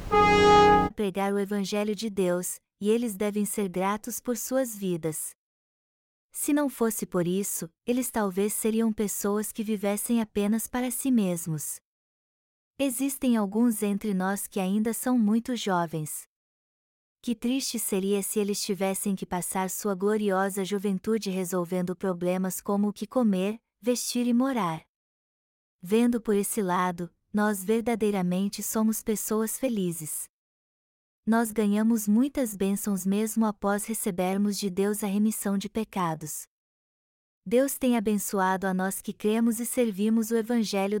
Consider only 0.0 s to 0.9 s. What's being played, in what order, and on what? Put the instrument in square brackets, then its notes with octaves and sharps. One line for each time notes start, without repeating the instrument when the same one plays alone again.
[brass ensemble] F#2 D#3 G#4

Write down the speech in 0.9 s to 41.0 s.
pregar o Evangelho de Deus, e eles devem ser gratos por suas vidas. Se não fosse por isso, eles talvez seriam pessoas que vivessem apenas para si mesmos. Existem alguns entre nós que ainda são muito jovens. Que triste seria se eles tivessem que passar sua gloriosa juventude resolvendo problemas como o que comer, vestir e morar. Vendo por esse lado, nós verdadeiramente somos pessoas felizes. Nós ganhamos muitas bênçãos mesmo após recebermos de Deus a remissão de pecados. Deus tem abençoado a nós que cremos e servimos o Evangelho